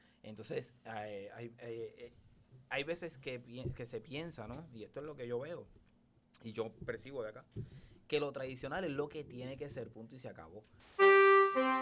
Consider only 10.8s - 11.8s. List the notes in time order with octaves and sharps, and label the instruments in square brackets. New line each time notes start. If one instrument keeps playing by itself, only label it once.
[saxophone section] G4
C4